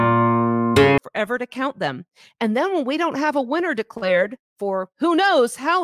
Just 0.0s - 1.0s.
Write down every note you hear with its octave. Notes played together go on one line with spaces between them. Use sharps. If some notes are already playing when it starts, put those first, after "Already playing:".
Already playing: A#2
C#3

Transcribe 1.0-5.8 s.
forever to count them. And then when we don't have a winner declared for who knows how